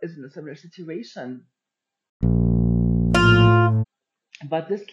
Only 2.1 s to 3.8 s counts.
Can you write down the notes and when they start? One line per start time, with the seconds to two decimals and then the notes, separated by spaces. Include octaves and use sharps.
2.23 A#1
3.14 A2 F4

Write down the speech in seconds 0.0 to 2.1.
is in a similar situation.